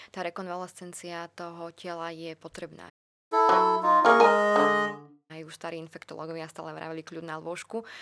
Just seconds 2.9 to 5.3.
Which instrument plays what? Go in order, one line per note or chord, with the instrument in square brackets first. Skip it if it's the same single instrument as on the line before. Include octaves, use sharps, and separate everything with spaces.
[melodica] E4 A4
[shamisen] F#3
[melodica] D#4 F4
[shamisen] A#3 F4 [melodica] G#4 A#4 C#6
[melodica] G#3 D#5 [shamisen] A#4 G#5
[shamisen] D3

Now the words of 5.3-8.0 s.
Aj už starí infektológovia stále vravili kľud na lôžku,